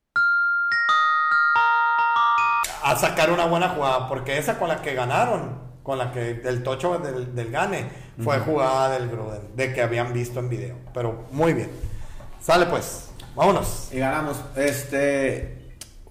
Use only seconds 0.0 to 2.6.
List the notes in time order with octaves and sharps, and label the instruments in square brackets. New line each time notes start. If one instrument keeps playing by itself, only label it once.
[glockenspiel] F6
A#6
D#6
F6
A#5
A#5
D6
D#7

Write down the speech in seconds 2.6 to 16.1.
a sacar una buena jugada porque esa con la que ganaron con la que el tocho del, del gane fue jugada del Gruden de que habían visto en video pero muy bien sale pues vámonos Y ganamos. Este.